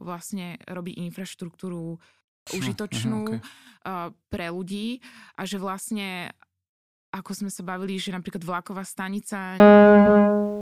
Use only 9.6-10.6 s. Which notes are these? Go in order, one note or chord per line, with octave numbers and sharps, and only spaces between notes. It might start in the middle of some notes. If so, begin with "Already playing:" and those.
Already playing: G#3